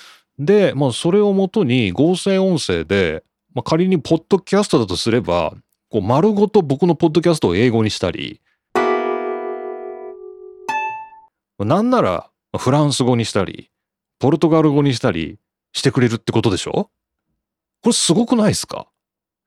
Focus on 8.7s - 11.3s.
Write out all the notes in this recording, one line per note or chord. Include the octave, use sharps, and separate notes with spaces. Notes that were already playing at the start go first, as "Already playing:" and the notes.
A#3 B3 E4 F#4 G#4 D6
A5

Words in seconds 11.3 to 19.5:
なんならフランス語にしたり、ポルトガル語にしたりしてくれるってことでしょ？これすごくないですか？